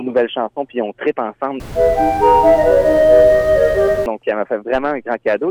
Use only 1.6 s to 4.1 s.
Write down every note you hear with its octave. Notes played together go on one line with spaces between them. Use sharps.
G#4 B4 E5
D#4 G5
G#4 B4 A#5
D#4 E5
D#5
G4 B4 C#5
D#4 D#5
G4 B4
G4
A#4 C#5
G4